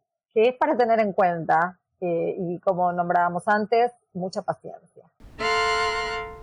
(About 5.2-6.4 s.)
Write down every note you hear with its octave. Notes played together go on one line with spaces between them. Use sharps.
A4 A#4 F5 C6 F6 F#6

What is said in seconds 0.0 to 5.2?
que es para tener en cuenta eh, y como nombrábamos antes, mucha paciencia.